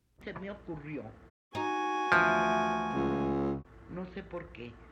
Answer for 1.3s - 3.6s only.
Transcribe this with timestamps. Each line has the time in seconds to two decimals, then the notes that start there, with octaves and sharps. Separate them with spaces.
1.55 D#4 F#4 G#5
2.12 D2 E3 F3 B3
2.93 C#2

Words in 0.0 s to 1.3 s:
Se me ocurrió,